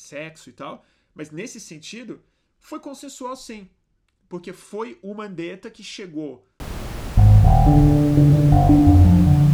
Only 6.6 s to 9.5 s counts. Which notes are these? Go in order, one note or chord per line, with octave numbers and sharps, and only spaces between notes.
G#1
D#1
D3
D3
D3
F#1
D4
F2
F3
D3